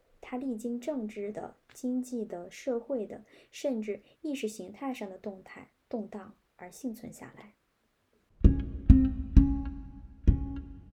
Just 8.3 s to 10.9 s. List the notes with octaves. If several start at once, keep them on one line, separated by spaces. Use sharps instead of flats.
C#4
C4
C#4
C#4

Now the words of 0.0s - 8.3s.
它历经政治的、经济的、社会的，甚至意识形态上的动态。动荡而幸存下来。